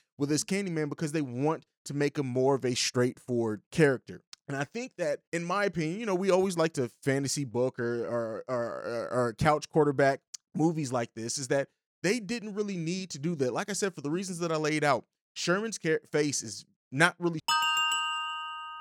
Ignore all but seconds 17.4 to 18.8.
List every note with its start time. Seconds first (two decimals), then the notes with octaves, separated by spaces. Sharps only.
17.48 A#5 D#6 G6 F#7
17.62 F7
17.77 F7
17.92 F#7